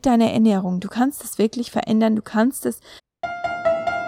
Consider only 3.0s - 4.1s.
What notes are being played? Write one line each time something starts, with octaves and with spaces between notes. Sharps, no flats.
F5
F5
E5
F5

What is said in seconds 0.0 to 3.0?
deiner Ernährung. Du kannst es wirklich verändern, du kannst es